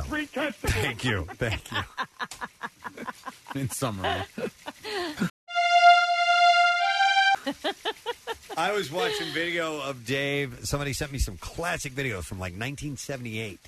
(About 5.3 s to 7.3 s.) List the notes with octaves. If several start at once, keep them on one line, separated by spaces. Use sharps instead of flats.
F5
F5
G5